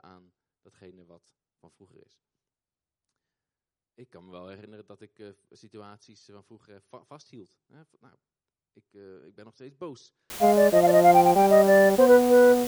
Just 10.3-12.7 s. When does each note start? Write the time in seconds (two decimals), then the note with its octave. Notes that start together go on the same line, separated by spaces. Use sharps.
10.40 G#3 F5
10.57 D5
10.72 F3 D#5
10.83 F5
10.88 D5
10.93 D#5
11.03 F5
11.14 G5
11.25 G5
11.35 G3 G5
11.51 D#5
11.67 D5
11.98 B3 C5
12.08 B4
12.30 B4